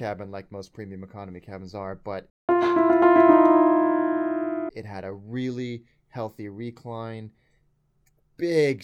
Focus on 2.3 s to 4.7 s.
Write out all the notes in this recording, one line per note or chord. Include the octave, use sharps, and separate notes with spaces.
F4
F4
E4
F4
F4
E4
D#4